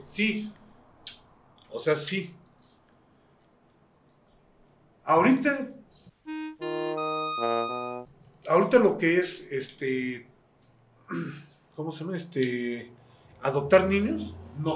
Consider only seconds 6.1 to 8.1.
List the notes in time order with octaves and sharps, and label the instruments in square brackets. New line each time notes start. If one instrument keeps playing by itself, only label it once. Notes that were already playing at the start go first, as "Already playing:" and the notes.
[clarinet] D#4
[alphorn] D#3 [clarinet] F4
[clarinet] D#6
[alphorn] A#2
B2